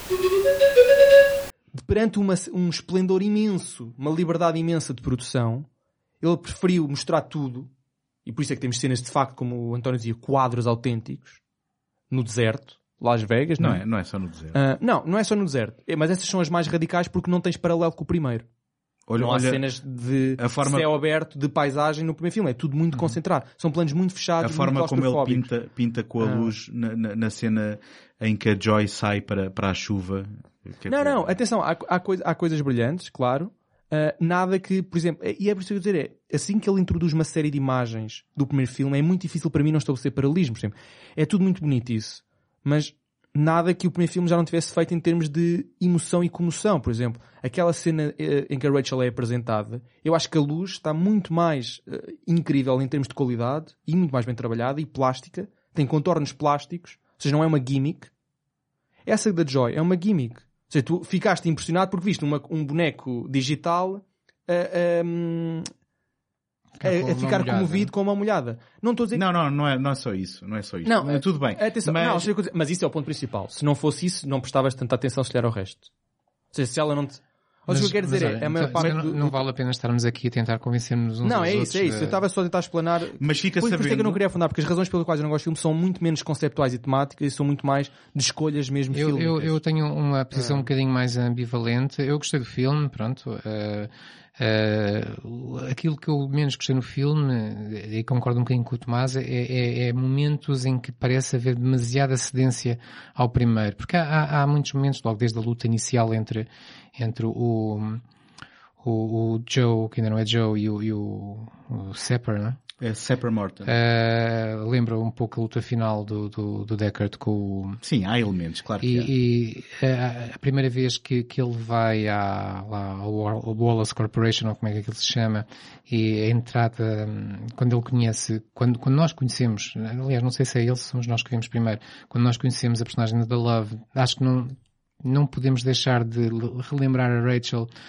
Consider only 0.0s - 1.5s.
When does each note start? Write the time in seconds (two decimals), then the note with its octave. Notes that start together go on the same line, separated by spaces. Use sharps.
0.09 F#4
0.22 F#4
0.32 G4
0.44 C#5
0.59 C#5
0.76 B4
0.88 C#5
0.98 C#5
1.10 C#5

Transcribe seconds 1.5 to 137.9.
de- perante uma- um esplendor imenso, uma liberdade imensa de produção, ele preferiu mostrar tudo, e por isso é que temos cenas de facto, como o António dizia, quadros autênticos, no deserto, Las Vegas, não, Não é? é, não é só no deserto. Ah, não, não é só no deserto. É, mas essas são as mais radicais porque não tens paralelo com o primeiro. Olha, não há olha, cenas de forma- céu aberto, de paisagem no primeiro filme. É tudo muito concentrado. São planos muito fechados, a forma como ele pinta, pinta com a Ah. luz na, na, na cena em que a Joy sai para, para a chuva. Quer Não, dizer, não, atenção, há, há, coisa- há coisas brilhantes, claro. Ah, nada que, por exemplo, e é por isso que eu dizer, é, assim que ele introduz uma série de imagens do primeiro filme, é muito difícil para mim não estabelecer paralelismos. Sempre. É tudo muito bonito isso. Mas nada que o primeiro filme já não tivesse feito em termos de emoção e comoção. Por exemplo, aquela cena eh, em que a Rachel é apresentada, eu acho que a luz está muito mais eh, incrível em termos de qualidade e muito mais bem trabalhada e plástica. Tem contornos plásticos, ou seja, não é uma gimmick. Essa da Joy é uma gimmick. Ou seja, tu ficaste impressionado porque viste uma- um boneco digital a, a, Ficar a, a ficar comovido com a mão molhada. Não estou a dizer Não, não, não é, não é só isso. Não é só isso. Não, É tudo bem. Atenção, mas, não, mas isso é o ponto principal. Se não fosse isso, não prestavas tanta atenção se lhe era o resto. Ou seja, se ela não te... Seja, o que eu quero dizer olha, é, a maior então, parte não, do... não vale a pena estarmos aqui a tentar convencer-nos uns Não, aos é isso, é isso. de- Eu estava só a tentar explanar. mas fica Por, por isso é que eu não sabendo- queria afundar, porque as razões pelas quais eu não gosto de filme são muito menos conceptuais e temáticas e são muito mais de escolhas mesmo Eu, eu, eu tenho uma Ah. posição um bocadinho mais ambivalente. Eu gostei do filme, pronto. eh, eh, aquilo que eu menos gostei no filme, e concordo um bocadinho com o Tomás, é, é- é momentos em que parece haver demasiada cedência ao primeiro. Porque há, há- há muitos momentos, logo desde a luta inicial entre, entre o, o, o Joe, que ainda não é Joe, e o, e o, o Sepper, não é? É Sepper Morton. Eh, lembra um pouco a luta final do, do, do Deckard com o, Sim, há elementos, claro que há. e, e a, a primeira vez que, que ele vai à, lá, ao Wa- ao Wallace Corporation, ou como é que aquilo se chama, e a entrada, quando ele conhece, quando, quando nós conhecemos, aliás, não sei se é ele, se somos nós que vimos primeiro, quando nós conhecemos a personagem da Love, acho que não, não podemos deixar de le- relembrar a Rachel